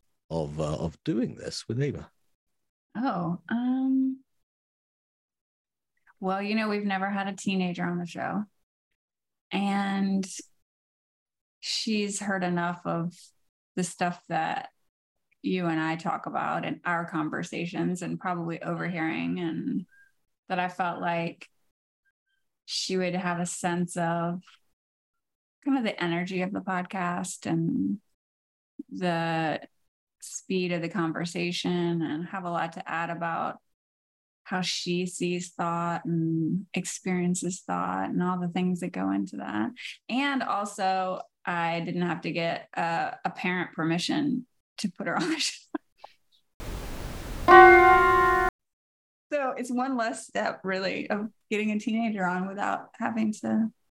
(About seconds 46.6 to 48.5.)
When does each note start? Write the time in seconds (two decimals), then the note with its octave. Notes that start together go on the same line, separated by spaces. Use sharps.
47.48 F4 F#4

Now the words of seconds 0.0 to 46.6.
of uh, of doing this with Ava? Oh, um, well, you know, we've never had a teenager on the show, and she's heard enough of the stuff that you and I talk about in our conversations and probably overhearing and that I felt like she would have a sense of kind of the energy of the podcast and the speed of the conversation and have a lot to add about how she sees thought and experiences thought and all the things that go into that. And also, I didn't have to get a, a parent permission to put her on the show.